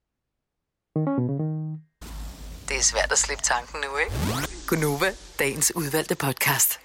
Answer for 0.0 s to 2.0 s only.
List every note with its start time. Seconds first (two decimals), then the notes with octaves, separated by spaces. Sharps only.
0.96 D#3
1.07 C#4
1.18 B2
1.29 C#3
1.40 D#3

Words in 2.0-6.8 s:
Det er svært at slippe tanken nu, ikke? Gunova, dagens udvalgte podcast.